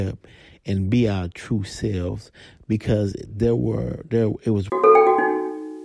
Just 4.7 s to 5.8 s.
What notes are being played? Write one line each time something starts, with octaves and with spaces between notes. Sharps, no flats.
F#4
A4
G5
F#4
D#4